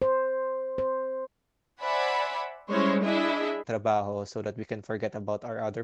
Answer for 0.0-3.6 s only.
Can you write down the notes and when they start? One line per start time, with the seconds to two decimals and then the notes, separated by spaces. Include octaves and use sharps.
0.02 C5
0.78 C5
1.81 C5 D5 E5 F#5 G#5 B5
2.70 G3 G#3 C#4 E4 C5 C#5
3.03 D4 E4 G#4 D#5 E5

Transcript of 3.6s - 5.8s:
trabaho so that we can forget about our other